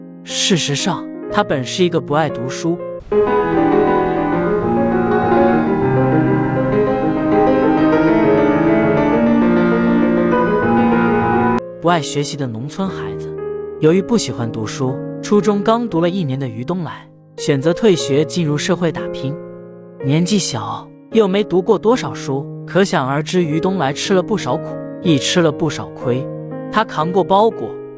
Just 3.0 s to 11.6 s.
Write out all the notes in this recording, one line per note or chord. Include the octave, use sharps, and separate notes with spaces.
G#3 G#4
B3
G#4
E3
G4
D4
G#3 F#4
B3
E3
D4
F3
G#3
A#2
C#4
F3 F#4
G#3 F#4
A#2
F4
C#4
D#3
G3
C3
C4
D#3
G3
C3
C4
G#3
C4
D#3
D#4
G#3 G4
C4
D#3 A4
D#4
E3 A#4
A3
C#3
D4
E3
A3
C#3
D4
A#3
D4
F3
F3
A#3
D4
F3
F3
F3 B4
G#3
A#2
B3
F3 A#4
G#3
A#2
F#4
B3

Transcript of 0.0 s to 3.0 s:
事实上，他本是一个不爱读书、